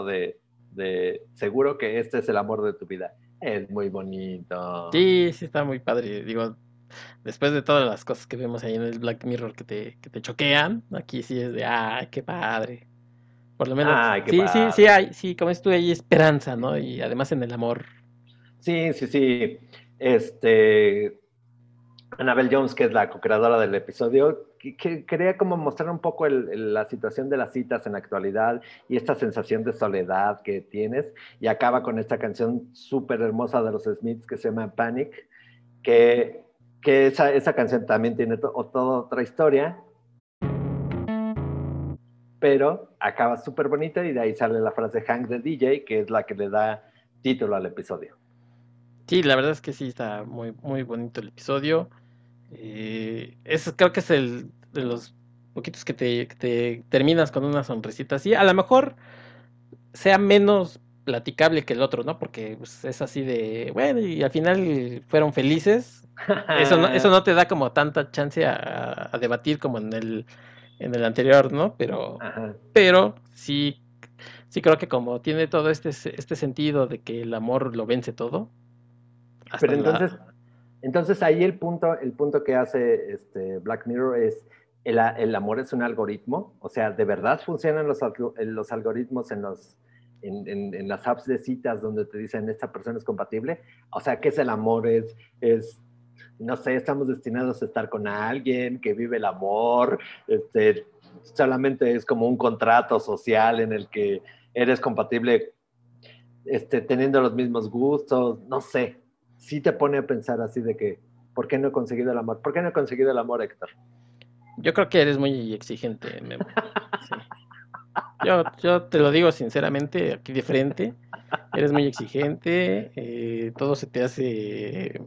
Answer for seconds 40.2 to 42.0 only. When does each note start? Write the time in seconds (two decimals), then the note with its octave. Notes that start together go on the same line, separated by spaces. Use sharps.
40.42 D#1 A#1 F2 C#3
40.93 F2 A#2
41.08 A3
41.36 E2 C#3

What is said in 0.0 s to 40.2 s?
de, de seguro que este es el amor de tu vida. Es muy bonito. Sí, sí está muy padre. Digo, después de todas las cosas que vemos ahí en el Black Mirror que te, que te choquean, aquí sí es de, ay, qué padre. Por lo menos, sí, sí, sí, hay, sí, como es tú, hay esperanza, ¿no? Y además en el amor. Sí, sí, sí. Este, Annabelle Jones, que es la co-creadora del episodio, que, quería como mostrar un poco la situación de las citas en la actualidad y esta sensación de soledad que tienes. Y acaba con esta canción súper hermosa de los Smiths que se llama Panic, que que esa, esa canción también tiene toda otra historia,